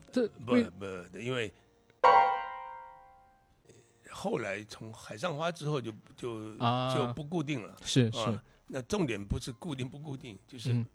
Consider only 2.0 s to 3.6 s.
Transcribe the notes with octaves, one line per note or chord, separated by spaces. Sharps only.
C5 F5 G5 A#5 B5 C#6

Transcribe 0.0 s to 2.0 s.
这不不，因为